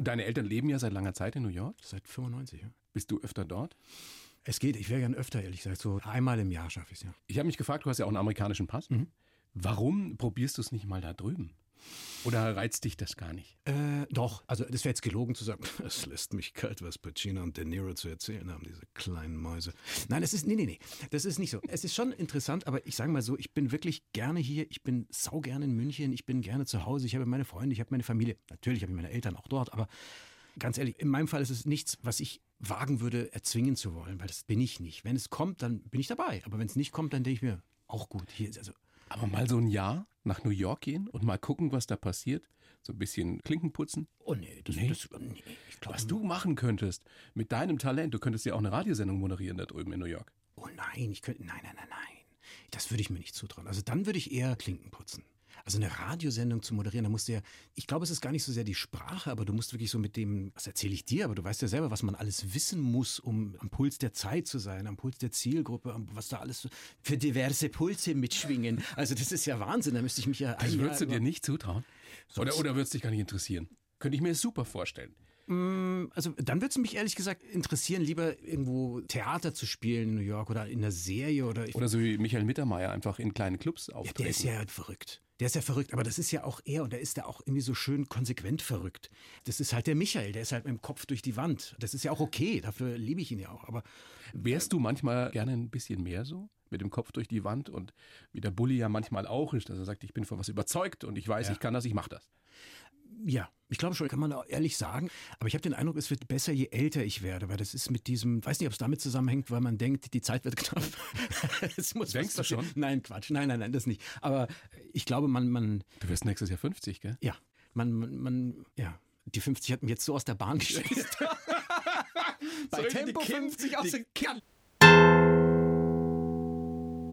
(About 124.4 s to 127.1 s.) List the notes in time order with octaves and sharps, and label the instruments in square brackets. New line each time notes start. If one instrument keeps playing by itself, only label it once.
[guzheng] E2 C5 A5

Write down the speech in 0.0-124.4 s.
Und deine Eltern leben ja seit langer Zeit in New York. Seit 95, ja. Bist du öfter dort? Es geht, ich wäre gern öfter, ehrlich gesagt, so einmal im Jahr schaffe ich es, ja. Ich habe mich gefragt, du hast ja auch einen amerikanischen Pass. Mhm. Warum probierst du es nicht mal da drüben? Oder reizt dich das gar nicht? Äh, doch, also das wäre jetzt gelogen zu sagen, es lässt mich kalt, was Pacino und De Niro zu erzählen haben, diese kleinen Mäuse. Nein, das ist, nee, nee, nee, das ist nicht so. Es ist schon interessant, aber ich sage mal so, ich bin wirklich gerne hier, ich bin sau gerne in München, ich bin gerne zu Hause, ich habe meine Freunde, ich habe meine Familie. Natürlich habe ich meine Eltern auch dort, aber ganz ehrlich, in meinem Fall ist es nichts, was ich wagen würde, erzwingen zu wollen, weil das bin ich nicht. Wenn es kommt, dann bin ich dabei, aber wenn es nicht kommt, dann denke ich mir, auch gut, hier ist also Aber mal so ein Jahr nach New York gehen und mal gucken, was da passiert. So ein bisschen Klinken putzen. Oh nee, das, Nee. das nee, ich glaube, Was du machen könntest mit deinem Talent, du könntest ja auch eine Radiosendung moderieren da drüben in New York. Oh nein, ich könnte. Nein, nein, nein, nein. Das würde ich mir nicht zutrauen. Also dann würde ich eher Klinken putzen. Also eine Radiosendung zu moderieren, da musst du ja, ich glaube, es ist gar nicht so sehr die Sprache, aber du musst wirklich so mit dem, was erzähle ich dir, aber du weißt ja selber, was man alles wissen muss, um am Puls der Zeit zu sein, am Puls der Zielgruppe, was da alles für diverse Pulse mitschwingen. Also das ist ja Wahnsinn, da müsste ich mich ja Das würdest du dir nicht zutrauen? Oder, oder würdest dich gar nicht interessieren? Könnte ich mir super vorstellen. Also dann würde es mich ehrlich gesagt interessieren, lieber irgendwo Theater zu spielen in New York oder in einer Serie oder ich Oder so wie Michael Mittermeier einfach in kleinen Clubs Ja, auftreten. der ist ja verrückt. Der ist ja verrückt, aber das ist ja auch er und der ist ja auch irgendwie so schön konsequent verrückt. Das ist halt der Michael, der ist halt mit dem Kopf durch die Wand. Das ist ja auch okay, dafür liebe ich ihn ja auch. Aber Wärst du manchmal gerne ein bisschen mehr so? Mit dem Kopf durch die Wand und wie der Bulli ja manchmal auch ist, dass er sagt, ich bin von was überzeugt und ich weiß, ich kann das, ich mache das. ja, ich glaube schon, kann man auch ehrlich sagen. Aber ich habe den Eindruck, es wird besser, je älter ich werde, weil das ist mit diesem, weiß nicht, ob es damit zusammenhängt, weil man denkt, die Zeit wird knapp. es muss Denkst du schon? Nein, Quatsch. Nein, nein, nein, das nicht. Aber ich glaube, man, man, Du wirst nächstes Jahr 50, gell? ja, man, man, man ja. Die 50 hat mich jetzt so aus der Bahn geschießt. Bei Soll Tempo die Kind- 50 aus